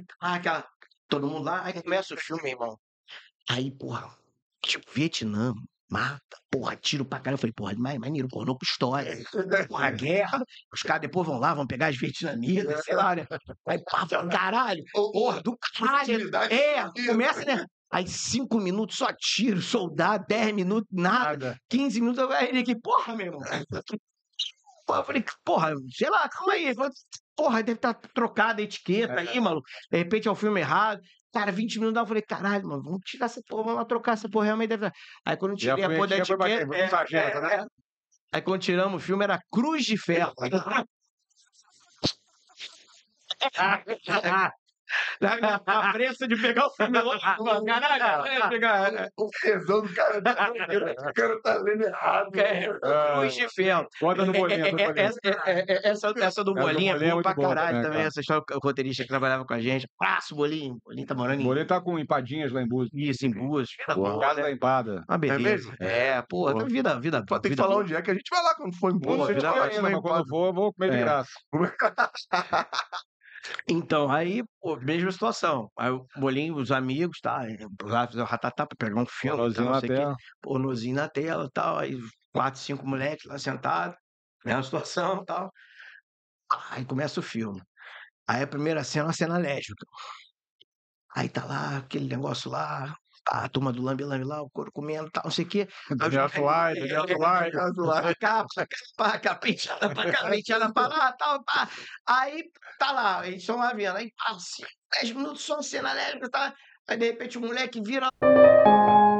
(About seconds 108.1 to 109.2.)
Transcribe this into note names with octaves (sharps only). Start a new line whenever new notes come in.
C4 D5
D5
D#5
G#3 G#5
G#5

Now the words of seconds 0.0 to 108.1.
e ah, aquela, todo mundo lá, aí começa o filme, irmão. Aí, porra, tipo, Vietnã, mata, porra, tiro pra caralho. Eu falei, porra, maneiro, pornô com história. Porra, guerra, os caras depois vão lá, vão pegar as vietnamitas, sei lá, né? Aí, pá, falei, caralho, porra, do caralho. É, começa, né? Aí, cinco minutos só tiro, soldado, dez minutos, nada. Nada. 15 minutos, aí ele aqui, porra, meu irmão. Pô, eu falei, porra, sei lá, calma aí. Porra, deve estar trocada a etiqueta aí, maluco. De repente é o filme errado. Cara, 20 minutos eu falei, caralho, mano, vamos tirar essa porra, vamos lá trocar essa porra, realmente deve estar. Aí quando eu a tirei a porra da etiqueta. foi um sargento, né? é. Aí quando tiramos o filme era Cruz de Ferro. Na, na pressa de pegar o filme. Caralho, é, pegar. O tesão do cara. O cara tá lendo errado. É, Cruz de Ferro. Bota no É, bolinho. é, bota no bolinho. essa, do Bolinha é boa pra boa caralho também. Essa história, o roteirista que trabalhava com a gente. Abraço, Bolinho. Bolinho tá morando O em bolinho tá com empadinhas lá em Búzios. isso, em Búzios. Boa, Casa né? da empada. Uma beleza. É, porra, Porra. vida, vida. Só tem que falar onde é que a gente vai lá quando for ainda, mas quando for, eu vou comer de graça. Então, aí, pô, mesma situação. Aí o Bolinho, os amigos, tá? Lá fizeram ratatá pra pegar um filme. Pornozinho na sei o quê. tela. pornozinho na tela e tal. Aí quatro, cinco moleques lá sentados, mesma situação e tal. Aí começa o filme. Aí a primeira cena é uma cena lésbica. Aí tá lá, aquele negócio lá, a turma do lambe lambe lá, o couro comendo tal, não sei o quê. Daniel Slide, Daniel a capa, capa, penteada pra cá, penteada pra lá, tal, pá. Aí tá lá, eles estão lá vendo. Aí passa 10 minutos só cena lésbica, tá? Aí de repente o moleque vira